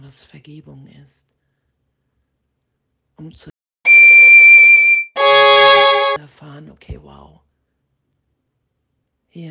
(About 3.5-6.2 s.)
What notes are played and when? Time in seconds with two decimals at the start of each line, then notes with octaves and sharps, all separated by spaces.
3.88 D7
5.19 G#4 C#5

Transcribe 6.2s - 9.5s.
erfahren, okay, wow, hier